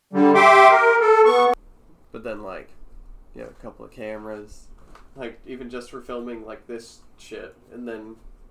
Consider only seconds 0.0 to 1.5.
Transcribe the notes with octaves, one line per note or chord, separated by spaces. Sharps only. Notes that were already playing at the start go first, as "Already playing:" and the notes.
D3 G3
G4 E5 G5 C6 D6
A#4
A4
B3 C#6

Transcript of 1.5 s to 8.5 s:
But then like, you have a couple of cameras, like even just for filming like this shit, and then